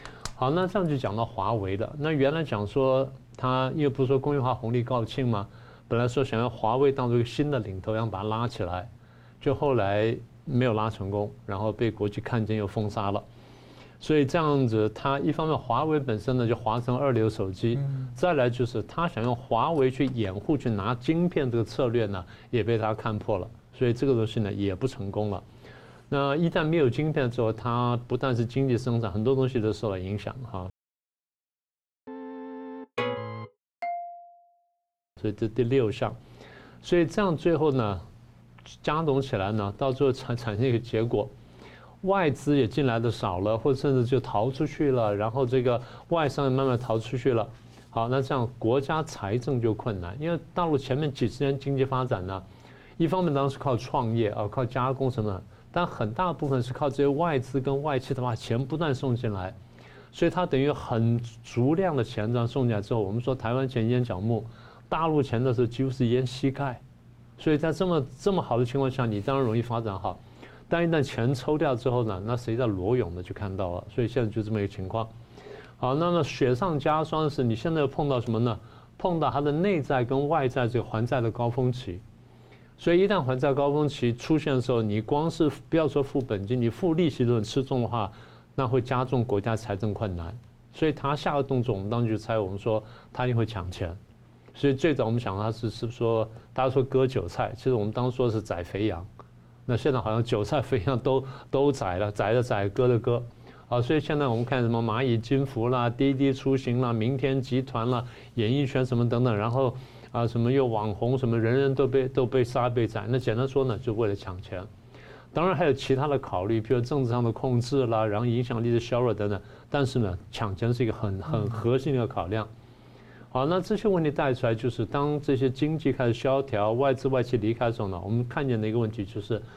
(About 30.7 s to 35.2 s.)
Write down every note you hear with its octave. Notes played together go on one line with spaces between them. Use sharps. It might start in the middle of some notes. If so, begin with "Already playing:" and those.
C4 A4
A#2 B3 G#4 B4 C#5 G#5
A2 C6
F5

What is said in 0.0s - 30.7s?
好，那这样就讲到华为的。那原来讲说他，因为不是说工业化红利告罄吗？本来说想要华为当做一个新的领头羊，把它拉起来，就后来没有拉成功，然后被国际看见又封杀了。所以这样子，它一方面华为本身呢就滑成二流手机，再来就是他想用华为去掩护去拿晶片这个策略呢，也被他看破了，所以这个东西呢也不成功了。那一旦没有晶片之后，它不但是经济生产，很多东西都受到影响哈。